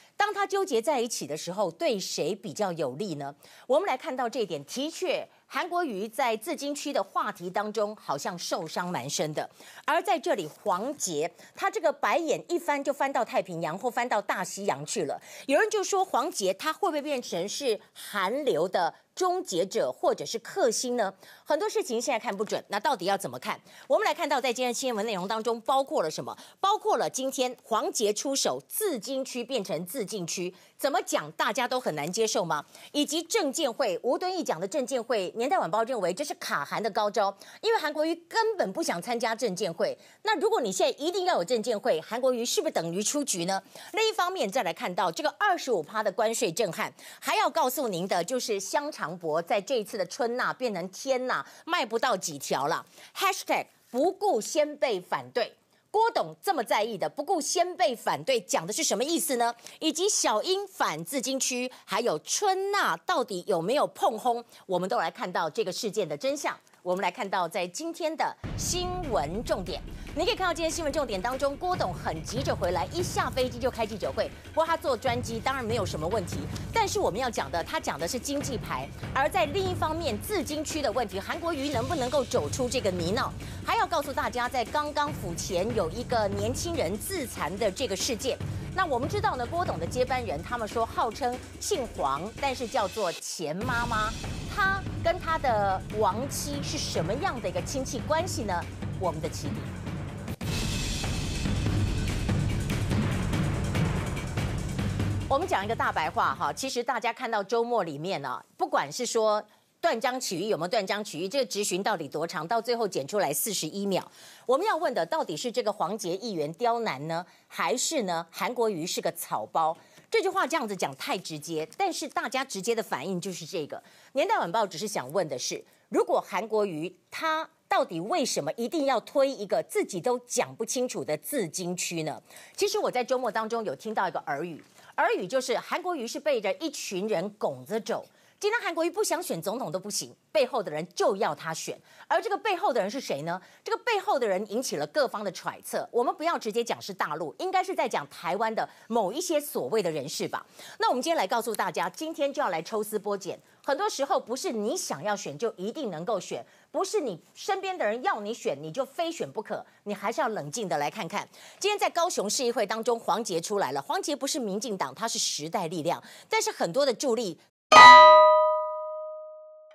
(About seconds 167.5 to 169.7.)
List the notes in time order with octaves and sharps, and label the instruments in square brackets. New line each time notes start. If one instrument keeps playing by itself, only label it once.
[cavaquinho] D#5 B5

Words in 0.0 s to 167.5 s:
当它纠结在一起的时候，对谁比较有利呢？我们来看到这一点，的确。韩国瑜在自金区的话题当中，好像受伤蛮深的。而在这里，黄杰他这个白眼一翻就翻到太平洋或翻到大西洋去了。有人就说，黄杰他会不会变成是韩流的终结者或者是克星呢？很多事情现在看不准，那到底要怎么看？我们来看到在今天新闻内容当中包括了什么？包括了今天黄杰出手，自金区变成自禁区，怎么讲大家都很难接受吗？以及证监会吴敦义讲的证监会，年代晚报认为这是卡韩的高招，因为韩国瑜根本不想参加证监会。那如果你现在一定要有证监会，韩国瑜是不是等于出局呢？另一方面再来看到这个二十五趴的关税震撼，还要告诉您的就是香肠。博在这一次的春呐变成天呐，卖不到几条了。Hashtag 不顾先辈反对，郭董这么在意的不顾先辈反对，讲的是什么意思呢？以及小英反自金区，还有春呐到底有没有碰轰？我们都来看到这个事件的真相。我们来看到，在今天的新闻重点，你可以看到今天新闻重点当中，郭董很急着回来，一下飞机就开记者会。不过他坐专机当然没有什么问题，但是我们要讲的，他讲的是经济牌。而在另一方面，自金区的问题，韩国瑜能不能够走出这个泥淖？还要告诉大家，在刚刚府前有一个年轻人自残的这个事件。那我们知道呢，郭董的接班人，他们说号称姓黄，但是叫做钱妈妈。他跟他的亡妻是什么样的一个亲戚关系呢？我们的起底。我们讲一个大白话哈，其实大家看到周末里面呢，不管是说断章取义有没有断章取义，这个质询到底多长，到最后剪出来四十一秒。我们要问的到底是这个黄杰议员刁难呢，还是呢韩国瑜是个草包？这句话这样子讲太直接，但是大家直接的反应就是这个。年代晚报只是想问的是，如果韩国瑜他到底为什么一定要推一个自己都讲不清楚的自金区呢？其实我在周末当中有听到一个耳语，耳语就是韩国瑜是被着一群人拱着走。今天韩国瑜不想选总统都不行，背后的人就要他选，而这个背后的人是谁呢？这个背后的人引起了各方的揣测。我们不要直接讲是大陆，应该是在讲台湾的某一些所谓的人士吧。那我们今天来告诉大家，今天就要来抽丝剥茧。很多时候不是你想要选就一定能够选，不是你身边的人要你选你就非选不可，你还是要冷静的来看看。今天在高雄市议会当中，黄杰出来了。黄杰不是民进党，他是时代力量，但是很多的助力。